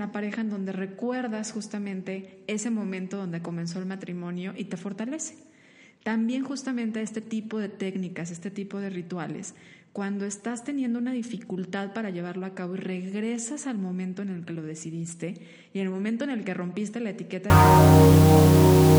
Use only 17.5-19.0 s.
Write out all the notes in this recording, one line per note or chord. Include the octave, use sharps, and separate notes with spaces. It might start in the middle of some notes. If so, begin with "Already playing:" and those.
Already playing: F#2 D#3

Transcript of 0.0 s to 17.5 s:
la pareja en donde recuerdas justamente ese momento donde comenzó el matrimonio y te fortalece. También justamente este tipo de técnicas, este tipo de rituales, cuando estás teniendo una dificultad para llevarlo a cabo y regresas al momento en el que lo decidiste y en el momento en el que rompiste la etiqueta